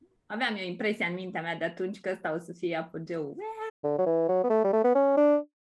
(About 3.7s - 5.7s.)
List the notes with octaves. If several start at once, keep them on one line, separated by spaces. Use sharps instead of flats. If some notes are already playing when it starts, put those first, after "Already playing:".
D3
F#3
E3
F#3
B3
A3
G3
A3
B3
C#4
D4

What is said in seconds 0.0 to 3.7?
aveam eu impresia în mintea mea de atunci că ăsta o să fie apogeu